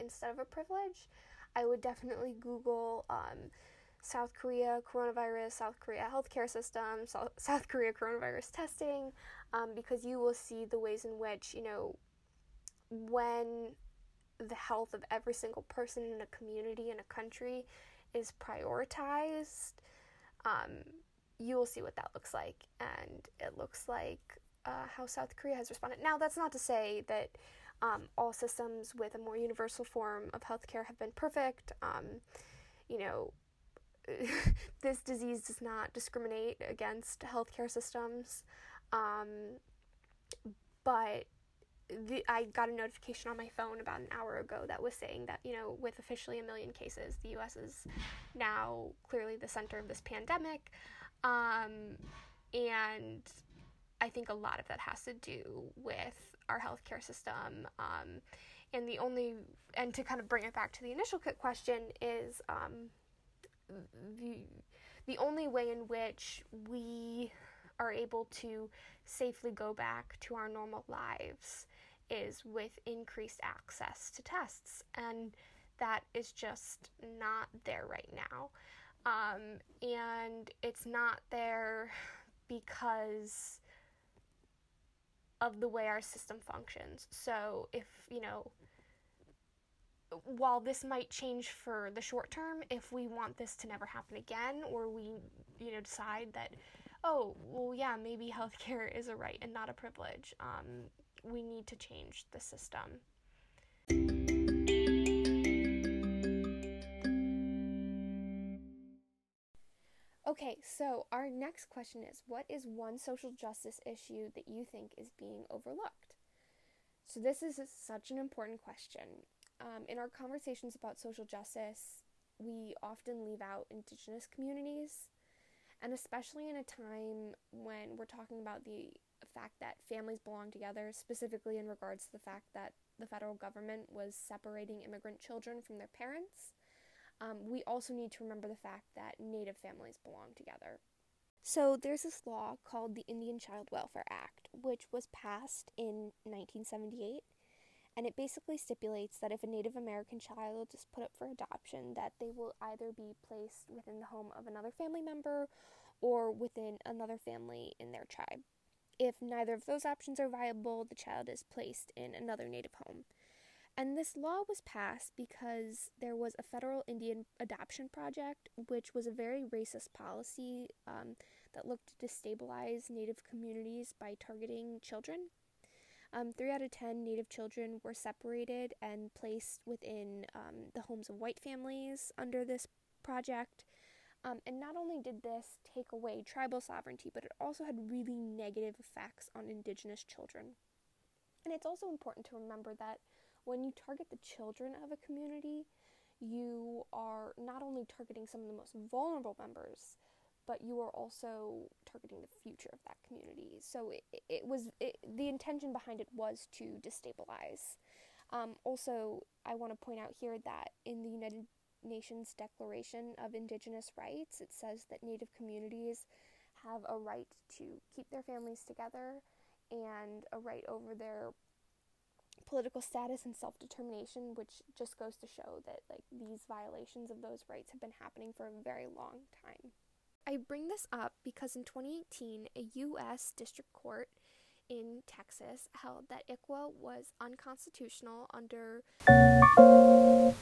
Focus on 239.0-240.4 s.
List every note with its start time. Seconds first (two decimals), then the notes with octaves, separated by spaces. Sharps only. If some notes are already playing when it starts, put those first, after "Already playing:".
239.07 D2 C3 A#3 C#5 F#5 A6
239.42 C#6 D6 A6
239.57 A#3 C5 C#5 F5